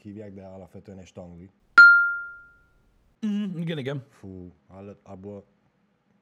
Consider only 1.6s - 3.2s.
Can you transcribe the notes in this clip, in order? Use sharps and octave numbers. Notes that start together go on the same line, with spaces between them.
F6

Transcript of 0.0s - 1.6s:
hívják, de alapvetően egy stangli.